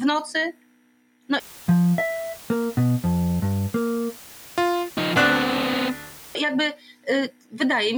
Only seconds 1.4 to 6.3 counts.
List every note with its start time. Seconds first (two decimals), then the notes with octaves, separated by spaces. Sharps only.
1.69 F3
1.98 E5
2.50 A#3
2.77 B2
3.04 F2
3.42 G2
3.74 A#3
4.58 F4
4.98 F3 D#4
5.16 D2 B3 C4 D4 F#6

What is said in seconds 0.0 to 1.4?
nocy? No